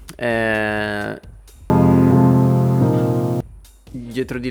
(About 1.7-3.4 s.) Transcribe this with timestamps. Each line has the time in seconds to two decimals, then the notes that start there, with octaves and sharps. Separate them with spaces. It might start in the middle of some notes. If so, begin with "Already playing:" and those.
Already playing: F2 C3 F3 G#3
2.10 F2 C3 F3 G#3
2.81 A#2 F3 A#3 D#4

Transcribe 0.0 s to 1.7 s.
Eh,